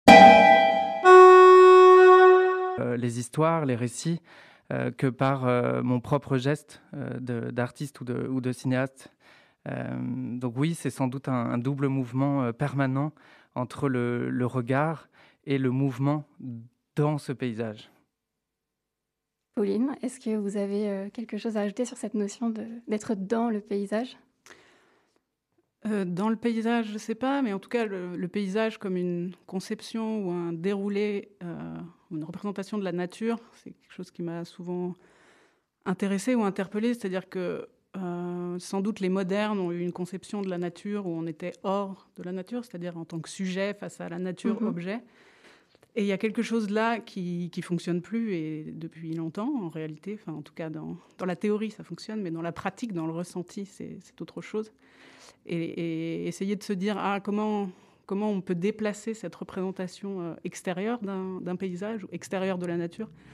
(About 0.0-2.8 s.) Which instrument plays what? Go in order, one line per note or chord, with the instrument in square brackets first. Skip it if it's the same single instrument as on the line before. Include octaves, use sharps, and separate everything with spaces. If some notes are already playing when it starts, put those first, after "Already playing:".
[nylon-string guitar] E5 G5 G#5
[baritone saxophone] F#4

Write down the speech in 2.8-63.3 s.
les histoires, les récits, que par mon propre geste d'artiste ou de, ou de cinéaste. donc oui, c'est sans doute un, un double mouvement permanent entre le, le regard et le mouvement dans ce paysage. Pauline, est-ce que vous avez euh, quelque chose à ajouter sur cette notion d'être dans le paysage? Euh, Dans le paysage, je ne sais pas, mais en tout cas, le, le, paysage comme une conception ou un déroulé, euh, une représentation de la nature, c'est quelque chose qui m'a souvent intéressé ou interpellé. C'est-à-dire que euh, sans doute les modernes ont eu une conception de la nature où on était hors de la nature, c'est-à-dire en tant que sujet face à la nature, mm -hmm. Et il y a quelque chose là qui qui fonctionne plus et depuis longtemps en réalité, enfin en tout cas dans dans la théorie ça fonctionne, mais dans la pratique, dans le ressenti, c'est autre chose. Et, essayer de se dire ah comment comment on peut déplacer cette représentation euh, extérieure d'un paysage ou extérieure de la nature.